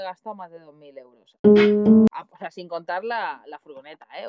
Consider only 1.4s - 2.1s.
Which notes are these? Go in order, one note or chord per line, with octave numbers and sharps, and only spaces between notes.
G#3
A3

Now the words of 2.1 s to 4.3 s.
Ah, o sea, sin contar la, la furgoneta, ¿eh?